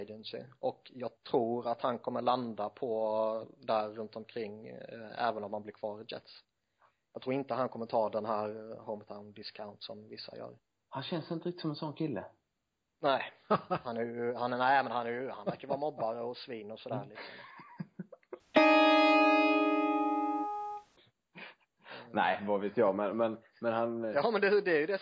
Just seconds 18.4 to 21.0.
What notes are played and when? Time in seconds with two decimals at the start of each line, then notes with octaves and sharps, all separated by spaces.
18.56 D4 D#4 G#4 D#5